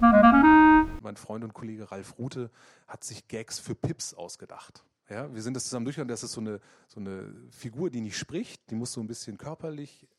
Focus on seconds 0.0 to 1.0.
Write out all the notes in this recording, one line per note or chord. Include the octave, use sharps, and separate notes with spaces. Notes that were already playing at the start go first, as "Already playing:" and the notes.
A#3
G#3
A#3
C#4
D#4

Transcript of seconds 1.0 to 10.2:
mein Freund und Kollege Ralf Rute hat sich Gags für Pips ausgedacht. Ja, wir sind das zusammen durchgegangen, das ist so eine, so eine Figur, die nicht spricht, die muss so ein bisschen körperlich